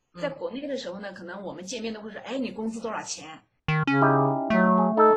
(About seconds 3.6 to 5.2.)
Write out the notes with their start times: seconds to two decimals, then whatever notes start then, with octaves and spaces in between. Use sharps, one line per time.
3.68 D#3
3.87 C#3 C#4
4.02 D#4 E4 G4
4.50 F#3 A3
4.78 G#4
4.97 D#4 A4 E5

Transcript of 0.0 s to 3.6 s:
在国内的时候呢，可能我们见面都会说：“哎，你工资多少钱？